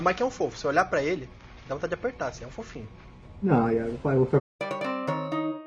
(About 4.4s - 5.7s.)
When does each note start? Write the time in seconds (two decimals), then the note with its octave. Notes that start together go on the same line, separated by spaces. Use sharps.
4.61 G3 D5
4.71 C#5
4.81 C4 D5
5.07 D#3 C#5
5.32 D#4